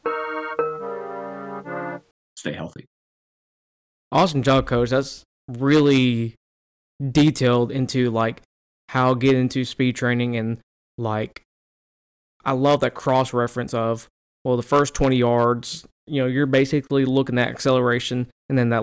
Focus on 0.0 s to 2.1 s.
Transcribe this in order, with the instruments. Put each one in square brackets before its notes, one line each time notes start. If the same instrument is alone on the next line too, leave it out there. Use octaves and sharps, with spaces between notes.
[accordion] D#4 C#6 F6 [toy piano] A#4
[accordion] D#3 [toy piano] A#4
[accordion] C#3 G3
C#3 F3 D4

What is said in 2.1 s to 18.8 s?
stay healthy. Awesome job, coach. That's really detailed into like how get into speed training and like I love that cross reference of well the first 20 yards you know you're basically looking at acceleration and then that